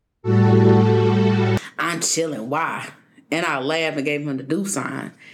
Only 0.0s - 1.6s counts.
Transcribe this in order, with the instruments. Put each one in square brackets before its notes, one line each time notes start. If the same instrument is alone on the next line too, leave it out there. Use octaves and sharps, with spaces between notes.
[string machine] A2 G3 F#4 A4
F#4